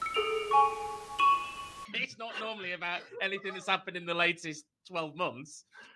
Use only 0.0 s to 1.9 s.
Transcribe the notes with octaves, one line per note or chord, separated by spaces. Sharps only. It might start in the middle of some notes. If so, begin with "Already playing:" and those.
E6 C#7
G#4 A4 D7 F7
G#5 C#6
C#6 D#7 E7 F#7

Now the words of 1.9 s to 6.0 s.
It's not normally about anything that's happened in the latest 12 months.